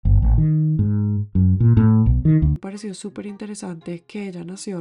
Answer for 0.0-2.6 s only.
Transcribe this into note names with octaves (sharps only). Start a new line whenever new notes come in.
G1
A1
D#3
G#2
F#2
A#2
A2
B1
D#3
D2